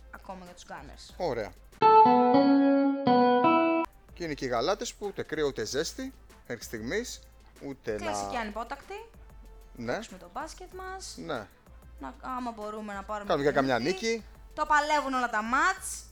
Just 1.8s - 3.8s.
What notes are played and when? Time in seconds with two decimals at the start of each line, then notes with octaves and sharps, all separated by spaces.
1.82 A4
2.05 B3
2.34 C#4
3.07 B3
3.44 E4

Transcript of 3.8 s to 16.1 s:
Και είναι και οι γαλάτες που ούτε κρύο ούτε ζέστη μέχρι στιγμής. Ούτε Κλασική να... ανυπότακτη. Ναι, Παίξουμε το μπάσκετ μας. ναι. Να, άμα μπορούμε να πάρουμε Κάνουμε το και καμιά παιχνίδι. νίκη. Το παλεύουν όλα τα ματς.